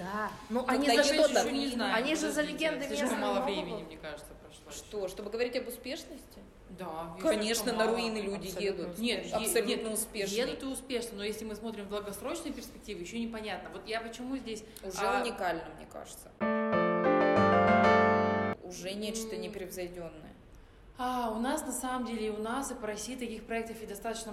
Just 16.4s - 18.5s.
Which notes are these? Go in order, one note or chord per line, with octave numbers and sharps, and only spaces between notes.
A3 A4 D5
F3 A4 D5
D4 G4 C5
A4 D5
G2 A4 D5
C5 F5
A3 C5 F5
A4 D5